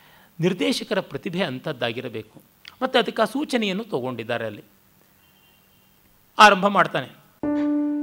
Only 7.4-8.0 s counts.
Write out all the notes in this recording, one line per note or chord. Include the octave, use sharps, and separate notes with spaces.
D4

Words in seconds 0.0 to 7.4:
ನಿರ್ದೇಶಕರ ಪ್ರತಿಭೆ ಅಂಥದ್ದಾಗಿರಬೇಕು. ಮತ್ತು ಅದಕ್ಕೆ ಆ ಸೂಚನೆಯನ್ನು ತಗೊಂಡಿದ್ದಾರೆ ಅಲ್ಲಿ. ಆರಂಭ ಮಾಡ್ತಾನೆ.